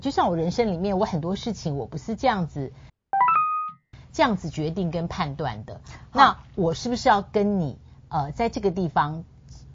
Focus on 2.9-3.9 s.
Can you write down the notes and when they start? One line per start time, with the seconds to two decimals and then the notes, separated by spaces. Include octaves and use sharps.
3.13 G5
3.21 B5
3.28 E6
3.36 D#6